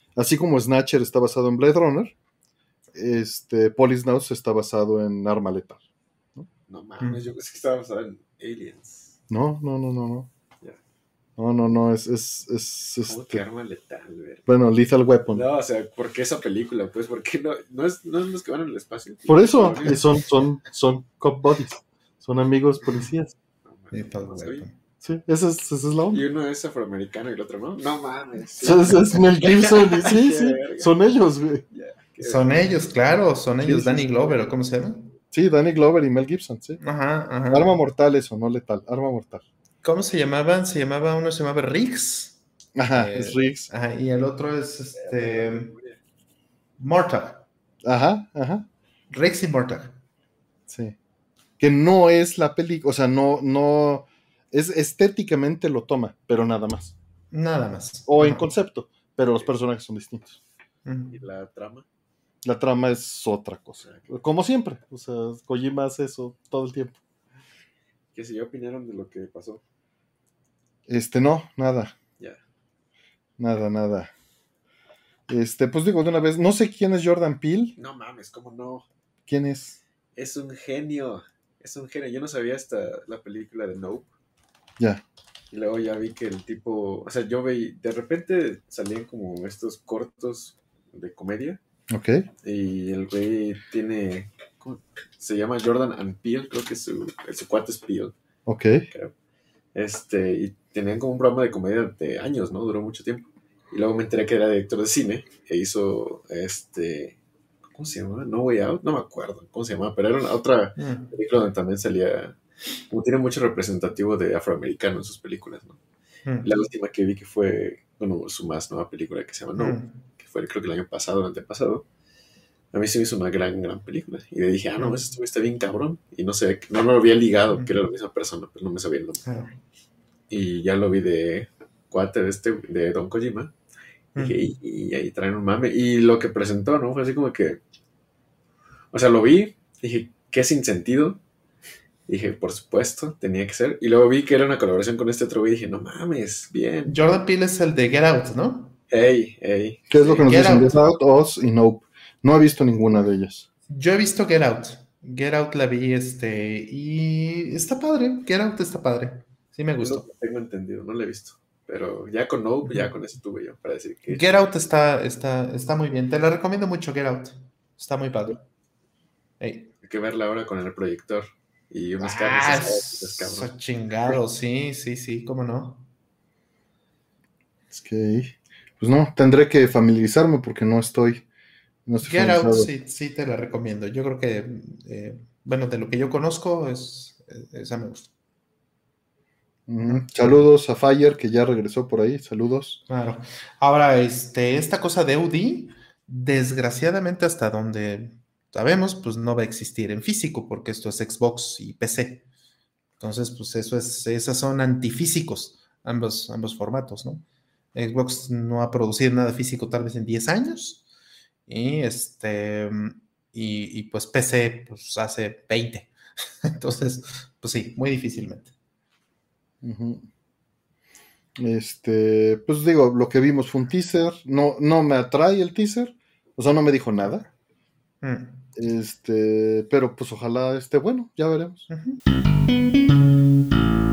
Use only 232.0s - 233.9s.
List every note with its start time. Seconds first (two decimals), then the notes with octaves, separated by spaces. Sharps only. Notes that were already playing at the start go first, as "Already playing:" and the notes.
232.06 C2
232.25 G1
232.48 B3
232.74 C#4
232.88 C#3
233.51 A1